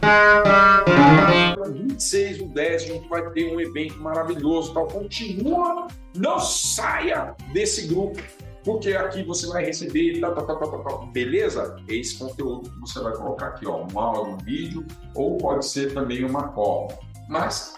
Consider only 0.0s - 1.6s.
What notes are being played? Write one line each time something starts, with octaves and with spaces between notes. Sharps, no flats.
G#3
G3
F3
C#3
D#3
G3
F3